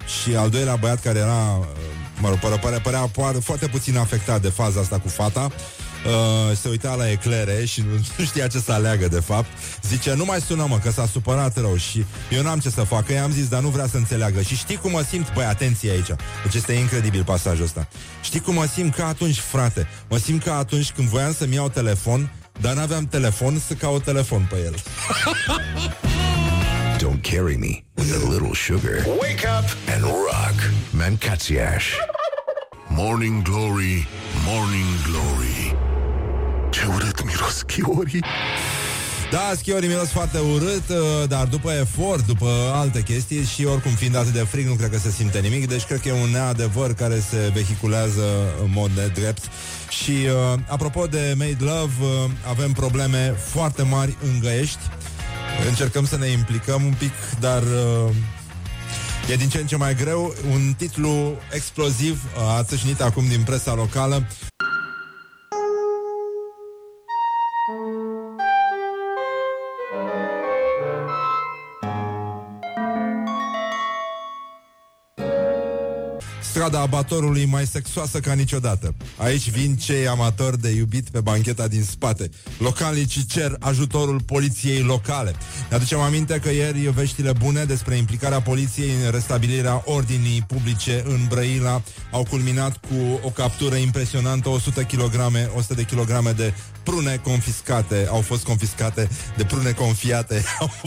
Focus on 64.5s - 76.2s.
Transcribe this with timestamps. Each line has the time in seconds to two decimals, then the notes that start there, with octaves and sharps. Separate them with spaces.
64.60 F6
65.52 G#4
67.09 A#5
67.47 A#5
67.68 A3
68.39 G5
68.71 G4
69.17 C5
69.79 B4
69.92 G#2 G3
70.08 C#4 D#4 G#4 B4 D5 D#5
70.43 C4 C5 C#6
70.77 D2 A#2 D3
71.08 B5 C6 E6
71.83 G#2
72.63 F5
72.77 A3
72.96 C4
73.27 C#6
73.40 A#6
73.54 E5
73.72 C#6
75.18 D2 A#3 C#4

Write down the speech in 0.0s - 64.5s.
Și al doilea băiat care era, uh, mă rog, părea, părea, părea poar, foarte puțin afectat de faza asta cu fata, uh, se uita la eclere și nu, nu știa ce să aleagă de fapt. Zice, nu mai sună mă, că s-a supărat rău și eu n-am ce să fac, că i-am zis, dar nu vrea să înțeleagă. Și știi cum mă simt? Băi, atenție aici. Deci este incredibil pasajul ăsta. Știi cum mă simt ca atunci, frate? Mă simt ca atunci când voiam să-mi iau telefon, dar n-aveam telefon să caut telefon pe el. Don't carry me with a little sugar. Wake up and rock. Mancațiaș. Morning Glory, Morning Glory Ce urât miros chiorii Da, schiorii miros foarte urât, uh, dar după efort, după alte chestii și oricum fiind atât de frig, nu cred că se simte nimic, deci cred că e un neadevăr care se vehiculează în mod nedrept. Și uh, apropo de Made Love, uh, avem probleme foarte mari în Găiești. Încercăm să ne implicăm un pic, dar uh, e din ce în ce mai greu. Un titlu exploziv uh, a țâșnit acum din presa locală.